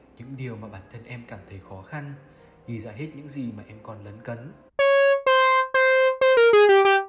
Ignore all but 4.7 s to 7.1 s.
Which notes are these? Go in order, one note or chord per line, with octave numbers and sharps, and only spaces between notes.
C#5
C5
C5
C5
A#4
G#4
G4
G4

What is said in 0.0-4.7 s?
những điều mà bản thân em cảm thấy khó khăn, ghi ra hết những gì mà em còn lấn cấn.